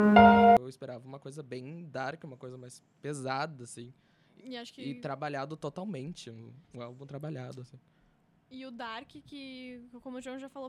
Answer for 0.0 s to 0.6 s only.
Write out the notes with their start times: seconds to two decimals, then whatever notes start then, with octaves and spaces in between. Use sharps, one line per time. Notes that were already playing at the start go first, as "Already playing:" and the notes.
Already playing: G#3
0.16 A#4 F5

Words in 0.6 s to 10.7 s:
eu esperava uma coisa bem dark, uma coisa mais pesada, assim. E acho que. E trabalhado totalmente. Um, um álbum trabalhado, assim. E o Dark, que, como o João já falou,